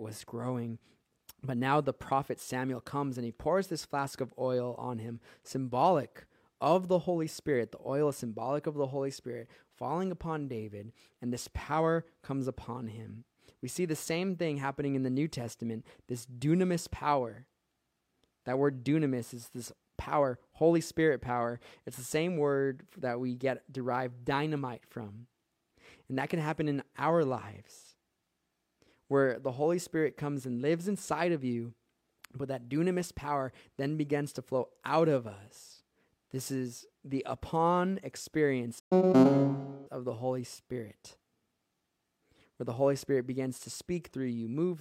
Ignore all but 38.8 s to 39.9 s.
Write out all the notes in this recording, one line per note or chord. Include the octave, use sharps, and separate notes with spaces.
F#3
F#3
C3
C#3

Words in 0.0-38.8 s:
was growing. But now the prophet Samuel comes and he pours this flask of oil on him, symbolic of the Holy Spirit. The oil is symbolic of the Holy Spirit falling upon David, and this power comes upon him. We see the same thing happening in the New Testament this dunamis power. That word dunamis is this power, Holy Spirit power. It's the same word that we get derived dynamite from. And that can happen in our lives, where the Holy Spirit comes and lives inside of you, but that dunamis power then begins to flow out of us. This is the upon experience